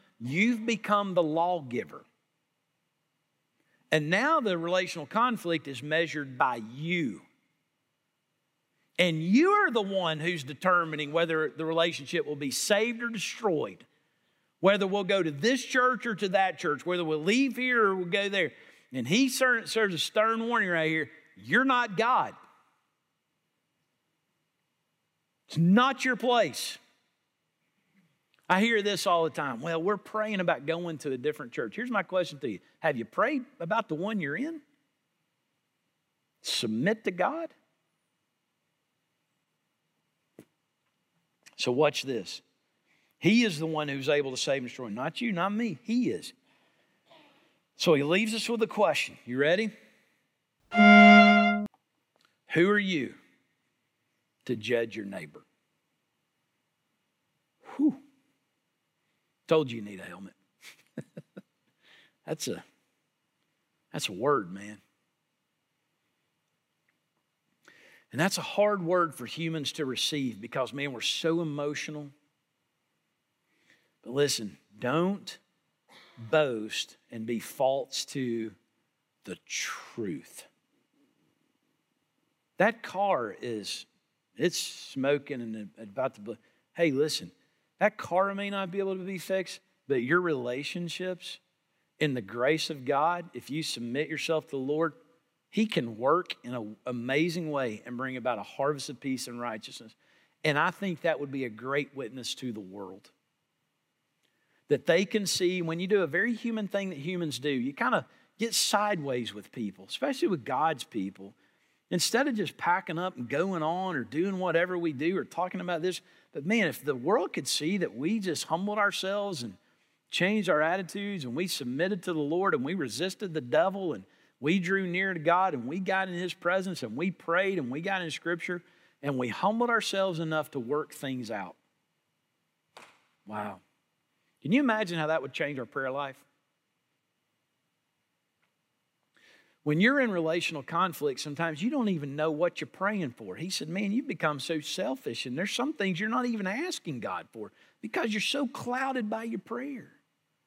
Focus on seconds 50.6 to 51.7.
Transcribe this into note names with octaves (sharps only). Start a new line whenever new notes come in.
G#3 F5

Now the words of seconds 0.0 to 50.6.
You've become the lawgiver. And now the relational conflict is measured by you. And you are the one who's determining whether the relationship will be saved or destroyed, whether we'll go to this church or to that church, whether we'll leave here or we'll go there. And he serves a stern warning right here you're not God. It's not your place. I hear this all the time. Well, we're praying about going to a different church. Here's my question to you Have you prayed about the one you're in? Submit to God? So, watch this. He is the one who's able to save and destroy, not you, not me. He is. So, he leaves us with a question. You ready?